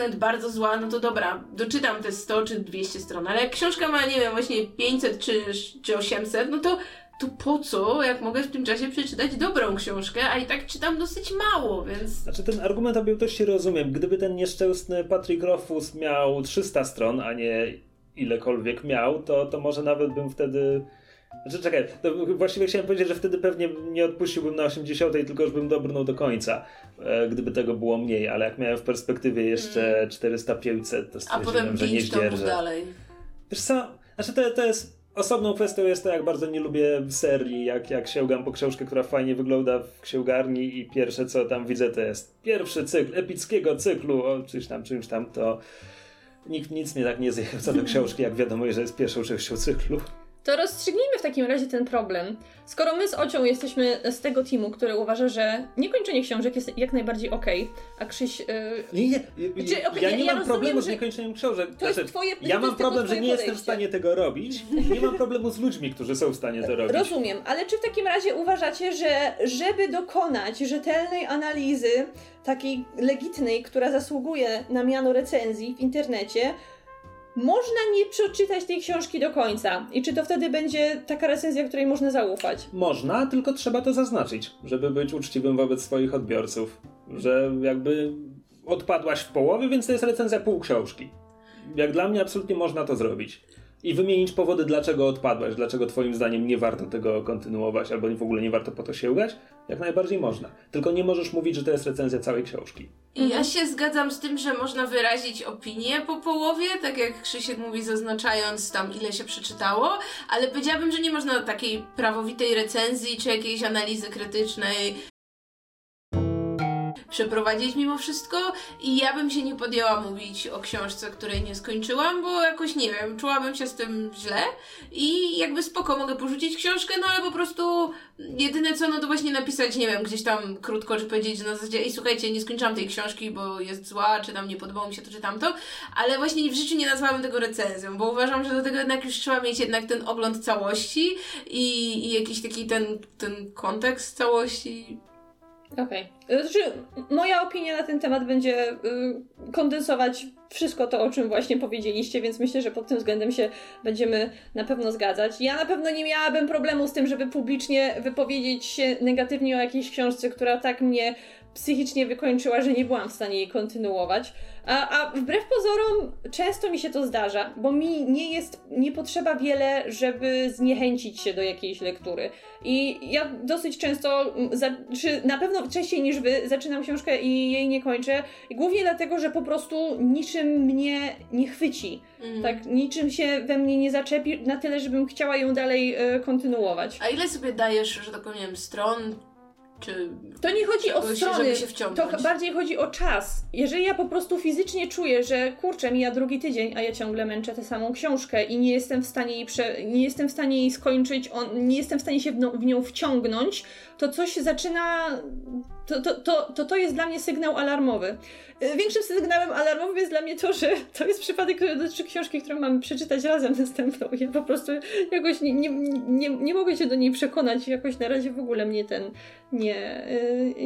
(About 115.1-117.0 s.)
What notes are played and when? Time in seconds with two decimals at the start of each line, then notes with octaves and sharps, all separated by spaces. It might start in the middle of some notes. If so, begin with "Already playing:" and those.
116.13 F#2 C3 E3 A3
116.59 D#3 F#5 G5 F6